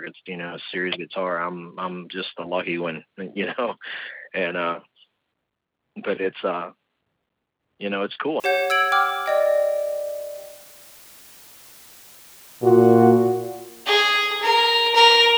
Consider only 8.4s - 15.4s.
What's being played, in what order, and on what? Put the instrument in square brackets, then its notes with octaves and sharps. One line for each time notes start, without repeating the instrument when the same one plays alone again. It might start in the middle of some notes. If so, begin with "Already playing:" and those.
[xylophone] G4 C#5 F#5 G6
E6 G#6 D7 F#7
G5 D6 F6
D5 D#5 G5
[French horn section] A#2 F#4
[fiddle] G#4
A#4
A#4